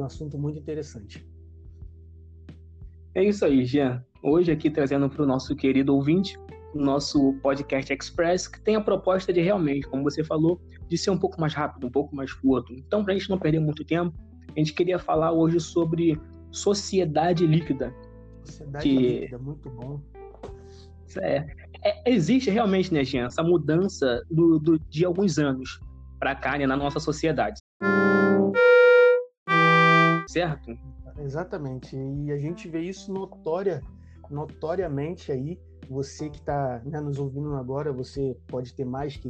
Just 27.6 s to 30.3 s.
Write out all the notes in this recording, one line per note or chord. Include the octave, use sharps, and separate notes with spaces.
G#2 C#3 G3 F4
A#4 B4
E3 G4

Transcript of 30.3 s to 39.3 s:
certo? Exatamente. E a gente vê isso notória, notoriamente aí você que está né, nos ouvindo agora, você pode ter mais que